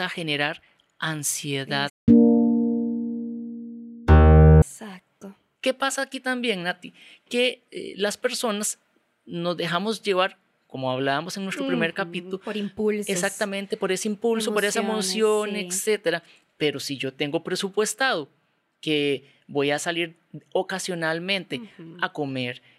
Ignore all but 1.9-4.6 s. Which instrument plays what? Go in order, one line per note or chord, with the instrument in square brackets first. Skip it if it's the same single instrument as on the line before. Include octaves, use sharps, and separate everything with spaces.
[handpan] A#3 D4
[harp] D#2